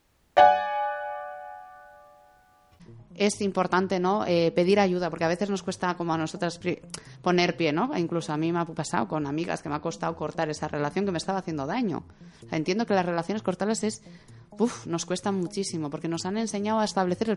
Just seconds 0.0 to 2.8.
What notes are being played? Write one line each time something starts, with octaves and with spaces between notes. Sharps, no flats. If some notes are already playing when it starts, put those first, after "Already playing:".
D5 F#5 G#5